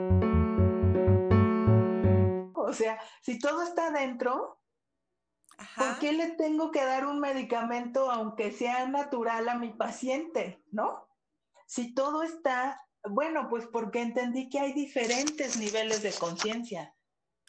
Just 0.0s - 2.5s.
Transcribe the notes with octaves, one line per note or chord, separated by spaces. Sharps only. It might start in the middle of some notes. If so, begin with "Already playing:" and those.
Already playing: F#3
F#2
A3
E2
F#2 F#3
F#2
F#3
G2
G2 A3
A2 F#3
G2 F#3